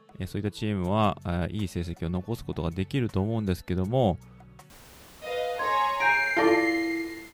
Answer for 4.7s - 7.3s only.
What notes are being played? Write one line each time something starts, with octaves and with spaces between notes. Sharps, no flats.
B4 D#5 F5
G#4 C#5 A#5 C6 G#6
G#5 A#5 G6 C7 D7
E4 F4 A4 D5 A#6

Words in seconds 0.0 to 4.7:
そういったチームはいい成績を残すことができると思うんですけども、